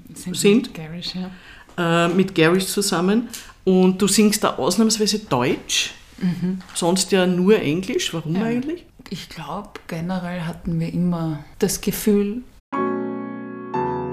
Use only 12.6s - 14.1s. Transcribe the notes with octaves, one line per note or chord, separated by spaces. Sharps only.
B2 F#3 A3 C#4 C#6
E2 C#3 F#3 A5